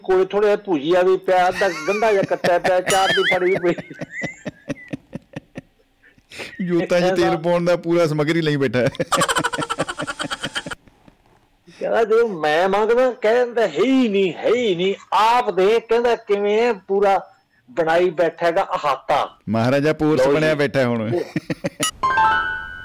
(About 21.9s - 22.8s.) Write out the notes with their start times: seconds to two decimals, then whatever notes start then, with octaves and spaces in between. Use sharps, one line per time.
22.03 C6
22.10 G6
22.17 A5
22.24 E6
22.31 F#6